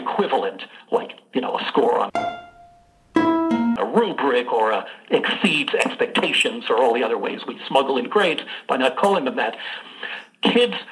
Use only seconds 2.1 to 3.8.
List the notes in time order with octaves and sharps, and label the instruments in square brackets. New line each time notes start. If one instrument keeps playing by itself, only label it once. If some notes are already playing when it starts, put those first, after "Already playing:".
[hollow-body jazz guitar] F5
E4
A#3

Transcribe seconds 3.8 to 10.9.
a rubric or a exceeds expectations or all the other ways we smuggle in grades by not calling them that, kids